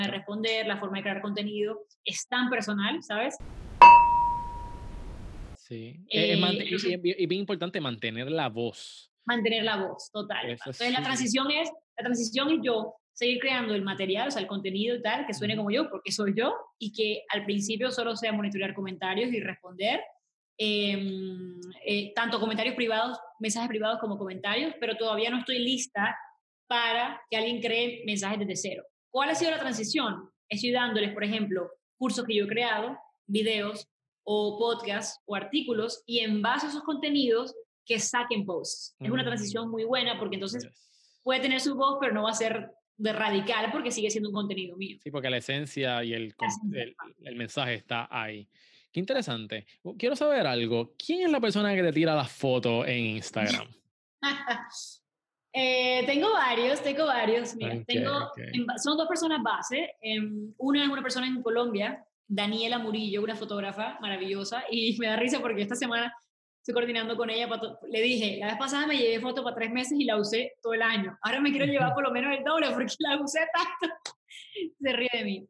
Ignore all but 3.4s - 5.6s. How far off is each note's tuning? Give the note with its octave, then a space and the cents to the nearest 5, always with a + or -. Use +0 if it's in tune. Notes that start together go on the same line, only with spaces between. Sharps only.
A#5 +40